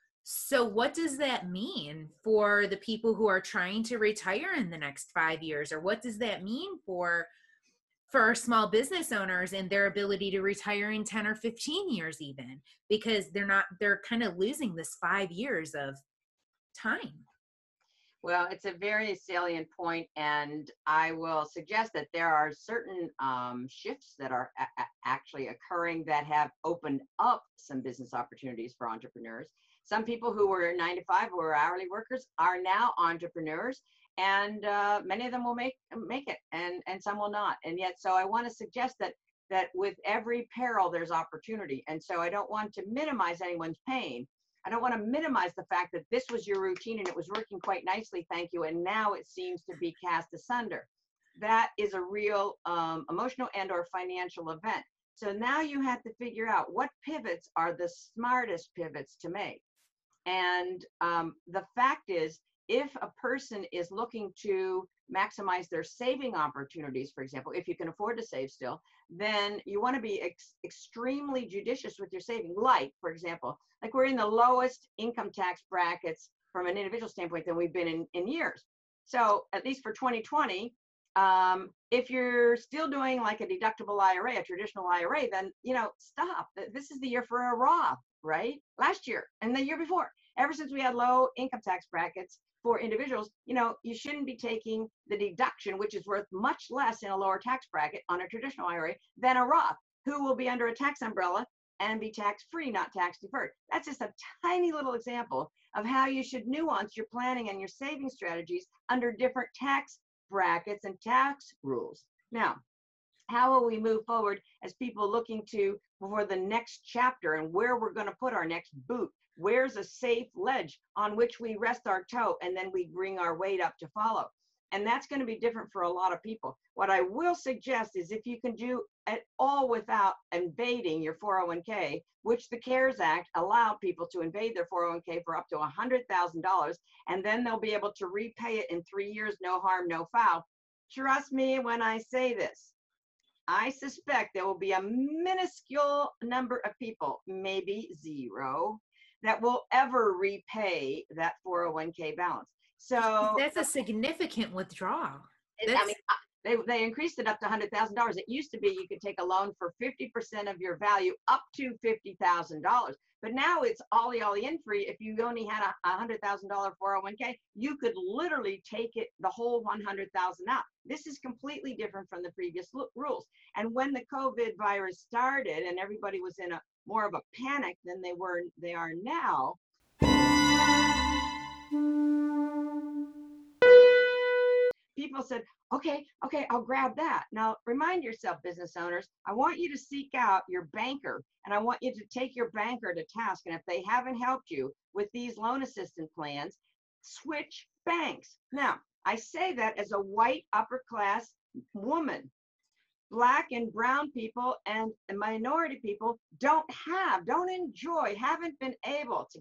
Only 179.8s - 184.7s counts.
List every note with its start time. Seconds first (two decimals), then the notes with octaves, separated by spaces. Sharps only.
180.01 C#2 A3 C4 D4 A5 B5 C6
181.71 D4
183.62 B4